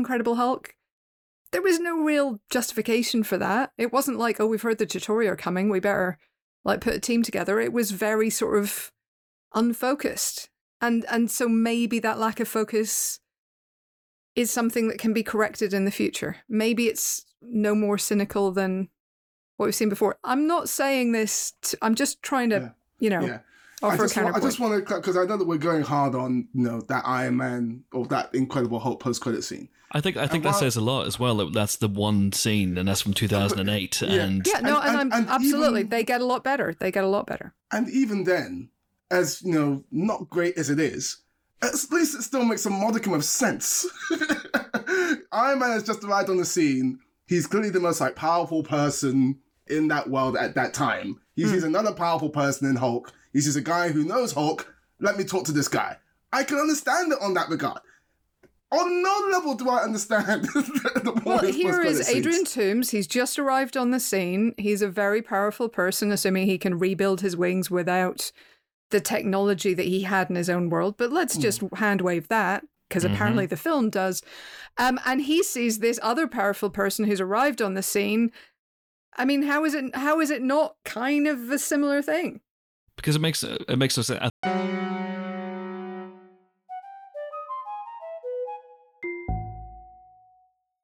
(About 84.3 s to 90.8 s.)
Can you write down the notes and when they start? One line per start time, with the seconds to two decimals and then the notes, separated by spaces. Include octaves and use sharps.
84.43 F#3 G3 F#5
86.69 F#5
86.82 G5
87.14 D5
87.32 D#6
87.48 C6
87.65 G#5
87.86 A#5
88.01 E5
88.23 B4
88.46 G#5
89.03 F4 C7
89.28 A1 F#5